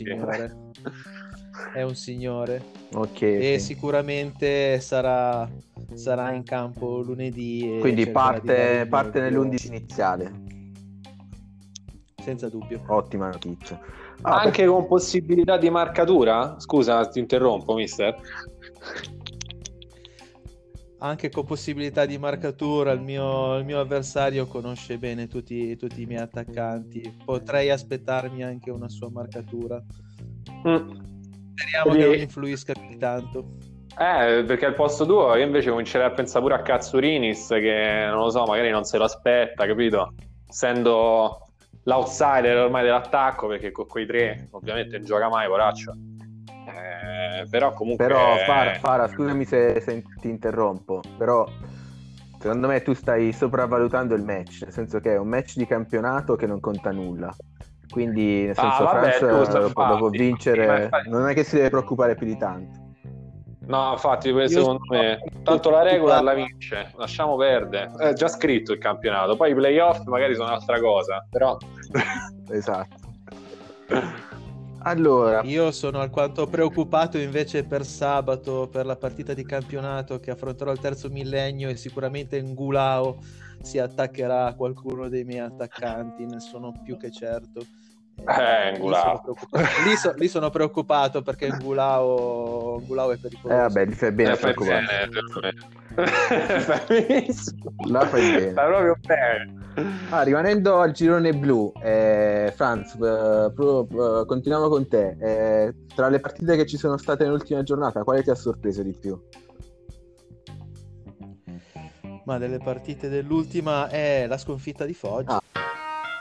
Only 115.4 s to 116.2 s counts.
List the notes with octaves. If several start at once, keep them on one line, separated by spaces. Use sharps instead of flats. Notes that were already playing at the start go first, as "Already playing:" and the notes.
D#4 G4 A#4 C#5 F5
D#4
E5 F5